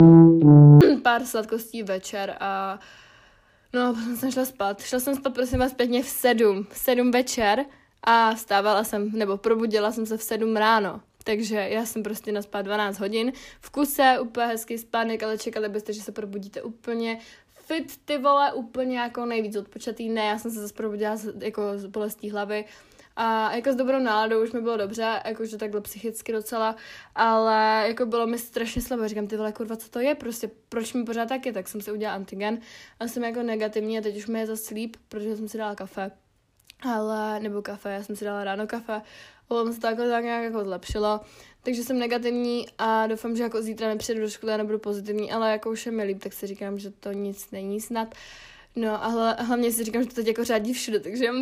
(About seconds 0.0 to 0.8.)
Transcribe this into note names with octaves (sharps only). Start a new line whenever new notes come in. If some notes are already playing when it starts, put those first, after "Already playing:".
Already playing: E3
D3